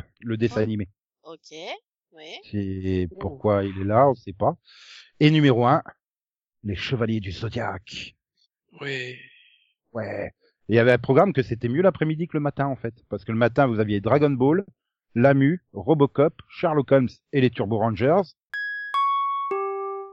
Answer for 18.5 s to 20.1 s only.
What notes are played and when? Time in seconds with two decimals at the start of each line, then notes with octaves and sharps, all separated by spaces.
18.54 G#6
18.94 C#6
19.51 G4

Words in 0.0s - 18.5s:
le dessin Oh. animé. Ok. Oui. C'est pourquoi il est là, on sait pas. Et numéro 1, les Chevaliers du Zodiaque. Ouais. Ouais. Et il y avait un programme que c'était mieux l'après-midi que le matin, en fait. Parce que le matin, vous aviez Dragon Ball, Lamu, Robocop, Sherlock Holmes et les Turbo Rangers.